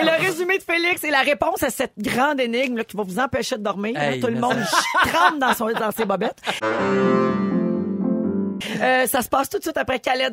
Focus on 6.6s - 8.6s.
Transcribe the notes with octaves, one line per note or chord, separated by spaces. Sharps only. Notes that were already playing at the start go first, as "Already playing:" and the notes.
A2
A#2
G2 C3
F3 A3 C4
G2
F3 A3 C4
G2
F3 A3 C4
G2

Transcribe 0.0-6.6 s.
Et le résumé de Félix est la réponse à cette grande énigme là, qui va vous empêcher de dormir. Hey, Tout le monde tremble dans, son, dans ses bobettes.